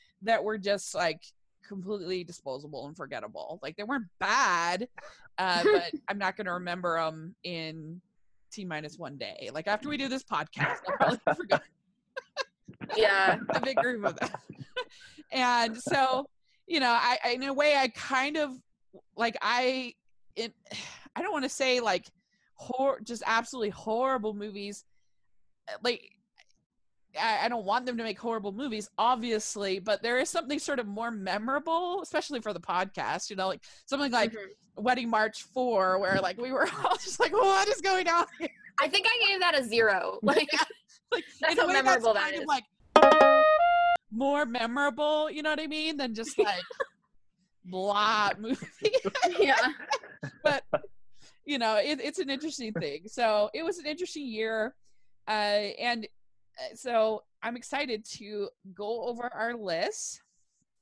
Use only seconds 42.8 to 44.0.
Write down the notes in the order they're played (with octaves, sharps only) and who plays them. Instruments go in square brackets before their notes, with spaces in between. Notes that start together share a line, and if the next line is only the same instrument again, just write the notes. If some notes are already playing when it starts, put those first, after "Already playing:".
[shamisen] D#4
[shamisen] C#4 [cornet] D#5
[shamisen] D#4
C#4
[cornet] F5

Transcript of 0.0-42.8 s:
that were just like completely disposable and forgettable like they weren't bad uh, but i'm not going to remember them in t minus one day like after we do this podcast i'll probably forget Yeah. a big group of them. and so, you know, I, I in a way I kind of like I it I don't want to say like hor just absolutely horrible movies. Like I, I don't want them to make horrible movies, obviously, but there is something sort of more memorable, especially for the podcast, you know, like something like Mhm. Wedding March 4, where like we were all just like, what is going on here? I think I gave that a zero. Like, Like, That's how memorable that's that kind of like